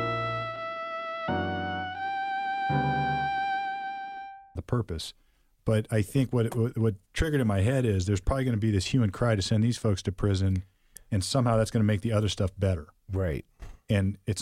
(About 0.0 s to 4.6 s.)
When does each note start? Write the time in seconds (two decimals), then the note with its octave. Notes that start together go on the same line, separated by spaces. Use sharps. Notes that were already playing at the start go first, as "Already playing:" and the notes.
Already playing: A#1 A#2 A#3 E4 A#4 E5
0.58 E5
1.28 F#2 E3 A#3 D4 F#4 F#5
1.99 G5
2.69 D2 C#3 G3 B3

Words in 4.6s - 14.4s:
the purpose. But I think what, what what triggered in my head is there's probably going to be this hue and cry to send these folks to prison, and somehow that's going to make the other stuff better Right. and it's